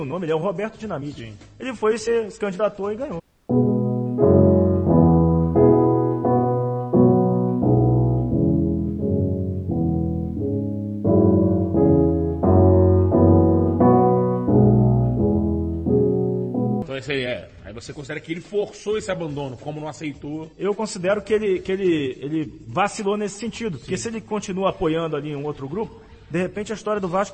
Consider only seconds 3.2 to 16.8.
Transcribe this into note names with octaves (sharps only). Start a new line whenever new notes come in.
B2 G#3 B3
F#2 C#3 G#3 E4 G#4
E2 E3 B3
B2 B3 E4 G#4
B2 B3 F#4
B2 F#3 B3 F#4
B1 B2 B3 E4 G#4
E1 E2 C#3 E3 C#4
G#1 F#2 C#3 G#3
E1 E2 C#3 E3 B3
G#2 G#3 C#4
G#1 F#2 F#3 E4 G#4
E2 C#3 E3 C#4 G#4
F#1 F#2 F#3 E4
F#1 F#2 E3 B3 E4
B2 F#3 B3 F#4
B1 B2 G#3
E2 E3 G#3
B2 F#3 C#4 G#4
B2 G#3 B3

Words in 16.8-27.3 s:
Então esse aí é. Aí você considera que ele forçou esse abandono, como não aceitou. Eu considero que ele, que ele, ele vacilou nesse sentido. Porque se ele continua apoiando ali um outro grupo, de repente a história do Vasco